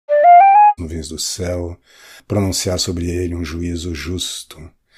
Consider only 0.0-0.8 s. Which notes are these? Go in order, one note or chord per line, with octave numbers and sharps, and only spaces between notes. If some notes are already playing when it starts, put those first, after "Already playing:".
D5
F5
G5
G#5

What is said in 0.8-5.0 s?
nuvens do céu, pronunciar sobre ele um juízo justo,